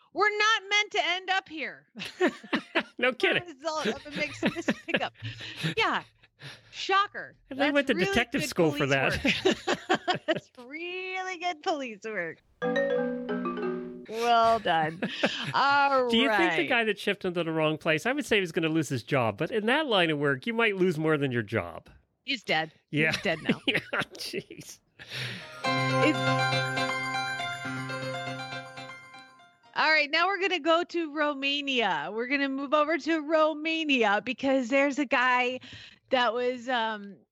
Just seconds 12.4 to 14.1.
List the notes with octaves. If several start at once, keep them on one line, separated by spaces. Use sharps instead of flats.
F3 A#3 C#4 B4
C#5
B4
F3 B3
F#3 B3 G#4
F4
G#4
F3 B3 F#4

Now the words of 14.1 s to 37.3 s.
Well done. All Do you think the guy that shipped him to the wrong place? I would say he was going to lose his job, but in that line of work, you might lose more than your job. He's dead. Yeah. He's dead now. yeah, jeez. All right, now we're going to go to Romania. We're going to move over to Romania because there's a guy that was um,